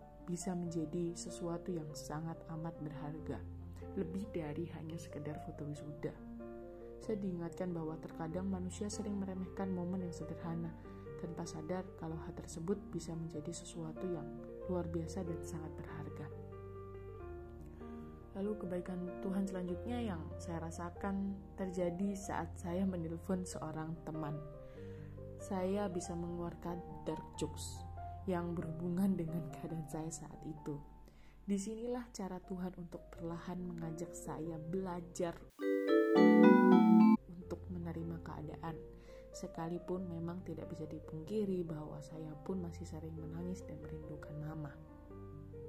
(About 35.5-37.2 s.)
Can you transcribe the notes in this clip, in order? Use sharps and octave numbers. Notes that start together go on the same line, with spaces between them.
D4 G4 B4
E4 A4 D5
F#3 A3 D4 F#4 B4
G3 B3 F#4
F#3 A3 E4
A3 C4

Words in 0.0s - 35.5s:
bisa menjadi sesuatu yang sangat amat berharga. Lebih dari hanya sekedar foto wisuda. Saya diingatkan bahwa terkadang manusia sering meremehkan momen yang sederhana, tanpa sadar kalau hal tersebut bisa menjadi sesuatu yang luar biasa dan sangat berharga. Lalu kebaikan Tuhan selanjutnya yang saya rasakan terjadi saat saya menelpon seorang teman. Saya bisa mengeluarkan dark jokes yang berhubungan dengan keadaan saya saat itu. Di sinilah cara Tuhan untuk perlahan mengajak saya belajar